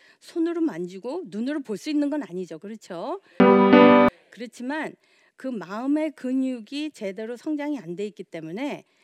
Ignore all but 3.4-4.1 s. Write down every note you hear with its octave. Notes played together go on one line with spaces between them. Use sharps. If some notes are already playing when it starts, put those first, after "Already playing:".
Already playing: G3 B3
B3 D4